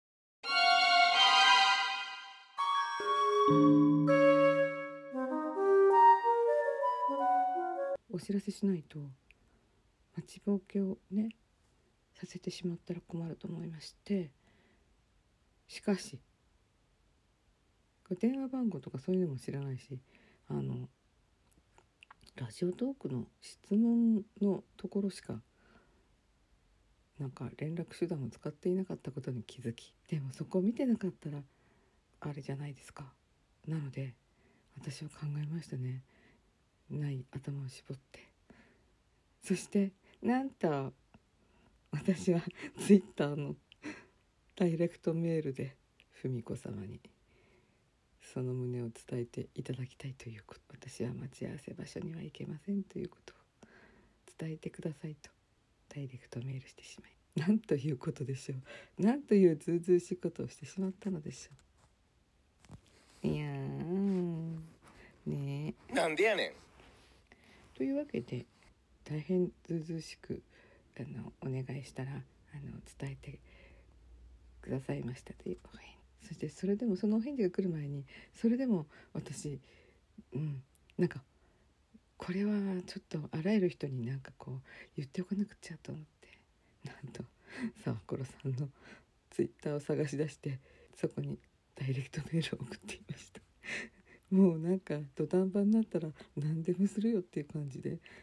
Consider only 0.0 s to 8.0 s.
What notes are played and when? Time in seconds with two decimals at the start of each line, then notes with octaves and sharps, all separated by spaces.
0.47 F5 F#5 C#6 F6
1.14 G5 B5 C6 D#6 F6 G6
2.58 A#5 C#6 D6
2.75 G6 G#6
3.00 G#4
3.48 D#3 D4
4.07 C#5 E6 G#6
5.12 C4
5.30 D#4
5.55 G4
5.92 A#5
6.25 A#4
6.47 D5
6.65 C#5
6.82 B5
7.08 C#4
7.19 F#5
7.55 F4
7.76 C#5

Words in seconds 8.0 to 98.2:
お知らせしないと待ちぼうけをねさせてしまったら困ると思いましてしかし電話番号とかそういうのも知らないしあのラジオトークの質問のところしかなんか連絡手段を使っていなかったことに気づきでもそこを見てなかったらあれじゃないですか。なので私は考えましたね。ない頭を絞って。そしてなんと私はツイッターのダイレクトメールで文子様に。その旨を伝えていただきたいということ私は待ち合わせ場所には行けませんということを伝えてくださいとダイレクトメールしてしまいなんということでしょう。なんというずうずうしいことをしてしまったのでしょう。いやーねえ。なんでやねんというわけで大変ずうずうしくあのお願いしたらあの伝えてくださいましたというお返そしてそれでもそのお返事が来る前にそれでも私うんなんかこれはちょっとあらゆる人になんかこう言っておかなくちゃと思ってなんと沢コさんのツイッターを探し出してそこにダイレクトメールを送っていました。もうなんか土壇場になったら何でもするよっていう感じで、